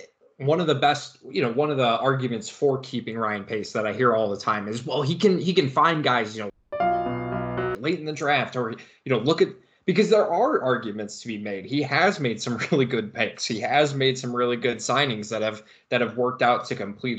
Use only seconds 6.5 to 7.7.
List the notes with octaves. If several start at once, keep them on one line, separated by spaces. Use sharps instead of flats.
D5
B1 F4 F5
B2
B1
F#3